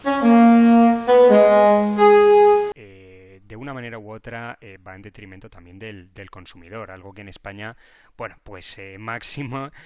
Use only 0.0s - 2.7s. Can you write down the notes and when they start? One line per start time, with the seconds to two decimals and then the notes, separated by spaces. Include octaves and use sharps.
0.06 C#4
0.22 A#3
1.08 B3
1.30 G#3
1.98 G#4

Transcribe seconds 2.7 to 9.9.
eh, de una manera u otra, va en detrimento también del, del, consumidor, algo que en España, bueno, pues máximo